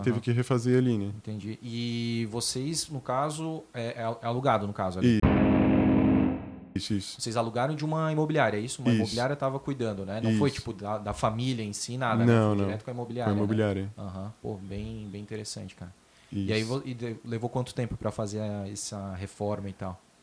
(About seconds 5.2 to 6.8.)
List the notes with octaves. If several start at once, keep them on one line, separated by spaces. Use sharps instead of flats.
C2 F2 G#2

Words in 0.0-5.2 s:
teve que refazer ali, né? Entendi. E vocês, no caso, é, é alugado, no caso, ali.